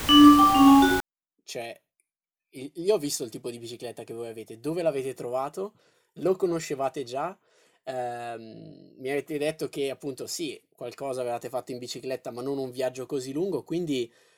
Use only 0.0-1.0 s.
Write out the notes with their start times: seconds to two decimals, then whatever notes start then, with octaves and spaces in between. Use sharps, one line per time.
0.09 D4
0.24 D6
0.39 G5
0.55 C#4
0.67 G#5
0.82 F#4